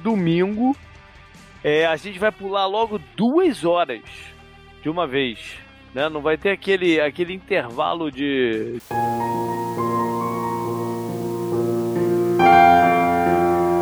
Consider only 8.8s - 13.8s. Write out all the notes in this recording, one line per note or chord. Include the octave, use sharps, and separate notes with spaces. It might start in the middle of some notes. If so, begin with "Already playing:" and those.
A#2 G#5
A#5
F3
A#5
A#2 C6
A#5
F3 C#6
A#5
A#2
F3
A#2
F3
F2 G5
F5
G5
F2
F3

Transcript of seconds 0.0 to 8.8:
domingo, é, a gente vai pular logo duas horas de uma vez. Né? Não vai ter aquele, aquele intervalo de,